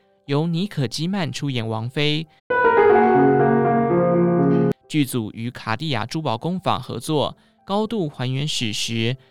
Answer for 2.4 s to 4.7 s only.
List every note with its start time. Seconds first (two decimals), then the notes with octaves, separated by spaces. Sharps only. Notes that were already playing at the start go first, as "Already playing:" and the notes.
2.50 B4
2.64 A#4
2.77 G#4
2.89 A#3 F#4
3.14 C#3
3.39 A#3
3.65 A#3
3.90 F3
4.14 F3
4.38 C#3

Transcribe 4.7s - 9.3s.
剧组与卡地亚珠宝工坊合作，高度还原史实，